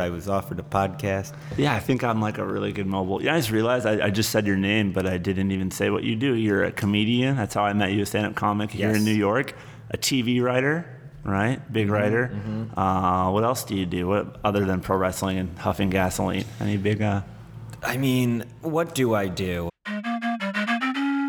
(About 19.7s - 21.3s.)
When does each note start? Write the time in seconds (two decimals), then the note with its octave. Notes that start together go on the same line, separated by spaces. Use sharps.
19.86 G#3
20.04 A#3
20.22 A#3
20.40 G3
20.54 G#3
20.67 A#3
20.81 C4
20.95 C#4